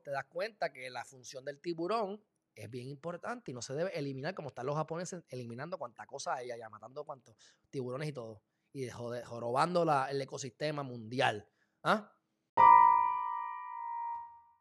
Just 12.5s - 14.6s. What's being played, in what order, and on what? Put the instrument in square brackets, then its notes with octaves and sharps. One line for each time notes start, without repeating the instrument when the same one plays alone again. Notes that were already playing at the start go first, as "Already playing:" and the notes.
[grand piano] A#5 B5 D6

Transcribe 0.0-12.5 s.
te das cuenta que la función del tiburón es bien importante y no se debe eliminar como están los japoneses eliminando cuanta cosa hay allá, matando cuantos tiburones y todo. Y jorobando el ecosistema mundial. ¿Ah?